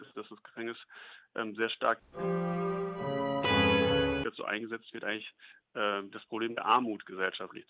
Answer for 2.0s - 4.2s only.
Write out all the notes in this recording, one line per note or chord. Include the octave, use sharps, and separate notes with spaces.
F3 G3 G4
C#3 A3 B5
F2 G#2 C#4 A4 B4
D2 C#3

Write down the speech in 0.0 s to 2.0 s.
ist, dass das Gefängnis ähm, sehr stark